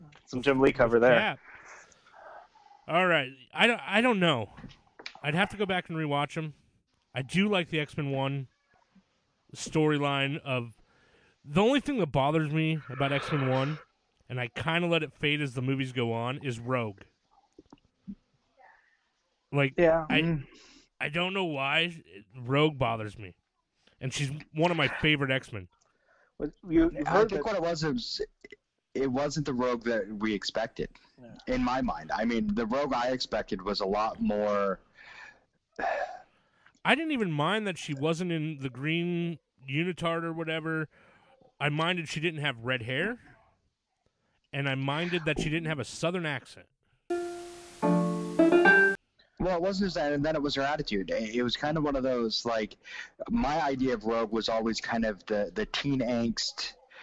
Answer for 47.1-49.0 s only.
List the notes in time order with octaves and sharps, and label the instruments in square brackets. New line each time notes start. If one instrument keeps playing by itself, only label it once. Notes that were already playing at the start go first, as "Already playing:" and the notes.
Already playing: [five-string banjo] F4
F3 A3 D4
E4
F4
G3 G4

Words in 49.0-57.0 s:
Well, it wasn't just that, and then it was her attitude. It was kind of one of those like, my idea of rogue was always kind of the the teen angst,